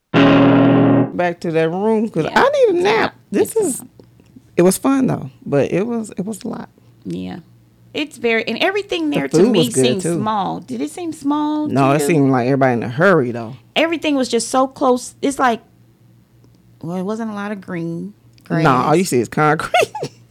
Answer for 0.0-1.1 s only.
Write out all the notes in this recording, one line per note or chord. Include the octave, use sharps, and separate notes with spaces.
B2 E3 G#3 C#4